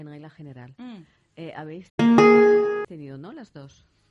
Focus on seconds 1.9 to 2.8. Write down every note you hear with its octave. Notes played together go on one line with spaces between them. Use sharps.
A#3
G#4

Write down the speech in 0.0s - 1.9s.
en regla general. Mm. Eh, ¿Habéis